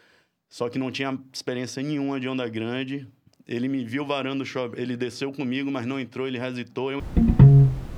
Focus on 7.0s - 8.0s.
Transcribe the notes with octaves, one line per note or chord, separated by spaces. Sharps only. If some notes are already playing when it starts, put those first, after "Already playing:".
A#3
B3
C#3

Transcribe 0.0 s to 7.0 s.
só que não tinha experiência nenhuma de onda grande. Ele me viu varando o shopping, ele desceu comigo, mas não entrou, ele hesitou, eu